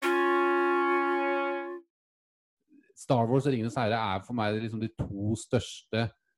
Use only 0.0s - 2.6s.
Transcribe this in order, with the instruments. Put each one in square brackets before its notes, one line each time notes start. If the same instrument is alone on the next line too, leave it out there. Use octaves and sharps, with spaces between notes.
[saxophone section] C#4 [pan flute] F4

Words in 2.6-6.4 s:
Star Wars og Ringenes herre er for meg liksom de to største